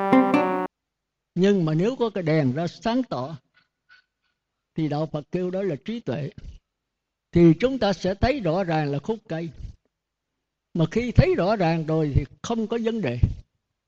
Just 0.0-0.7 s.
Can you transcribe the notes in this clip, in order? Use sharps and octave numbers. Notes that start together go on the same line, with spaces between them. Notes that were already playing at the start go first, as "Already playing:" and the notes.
Already playing: G3
C4
F#3 D4